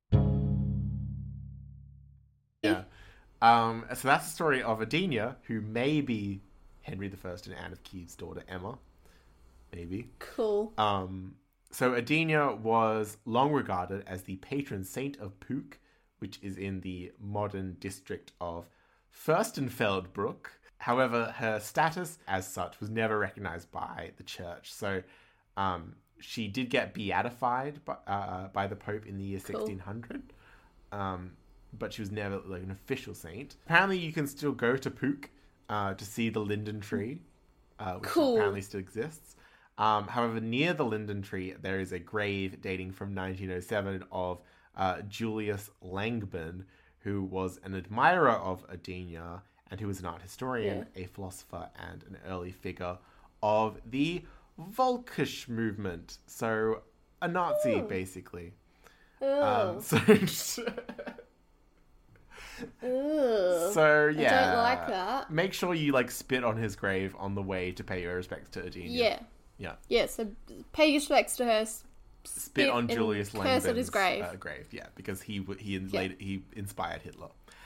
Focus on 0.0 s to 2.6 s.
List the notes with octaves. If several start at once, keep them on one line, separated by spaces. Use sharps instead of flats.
C#2 G#2 C#3 G3